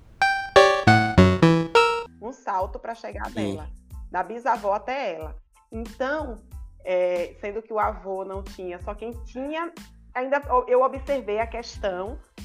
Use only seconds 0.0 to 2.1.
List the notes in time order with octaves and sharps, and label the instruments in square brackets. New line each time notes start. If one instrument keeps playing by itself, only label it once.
[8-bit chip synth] G5
G4 C#5 D5
A2 F#5
F#2 F#3
E3
A#4 E6